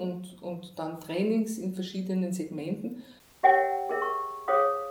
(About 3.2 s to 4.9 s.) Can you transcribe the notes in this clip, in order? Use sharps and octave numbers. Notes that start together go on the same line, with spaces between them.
G4 A#4 C#5 E5 F#5 G5
G#4 A#4 E5
C#6
G#4 C5 C#5 F5 D#6